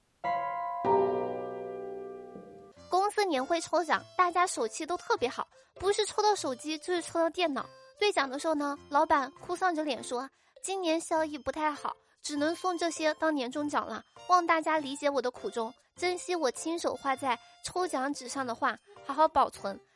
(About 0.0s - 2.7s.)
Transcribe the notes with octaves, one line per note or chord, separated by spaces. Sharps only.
C#5 F5 B5 C6
B1 G4 A#5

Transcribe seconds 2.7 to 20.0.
公司年会抽奖，大家手气都特别好，不是抽到手机就是抽到电脑。兑奖的时候呢，老板哭丧着脸说，今年效益不太好，只能送这些当年终奖了。望大家理解我的苦衷，珍惜我亲手画在抽奖纸上的画，好好保存，